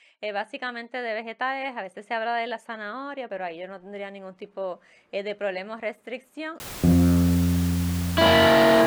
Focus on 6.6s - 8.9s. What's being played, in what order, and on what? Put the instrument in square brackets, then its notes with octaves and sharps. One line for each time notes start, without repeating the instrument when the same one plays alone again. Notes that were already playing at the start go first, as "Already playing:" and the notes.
[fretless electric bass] F2
[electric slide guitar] A#3 E4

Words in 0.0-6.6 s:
eh, básicamente de vegetales, a veces se habla de la zanahoria, pero ahí yo no tendría ningún tipo eh, de problema o restricción.